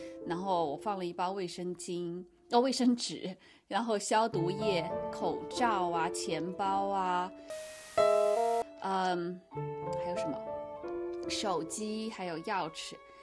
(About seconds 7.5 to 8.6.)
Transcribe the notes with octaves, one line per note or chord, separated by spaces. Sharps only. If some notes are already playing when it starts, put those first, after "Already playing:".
Already playing: D#5
G#3 E5
A#3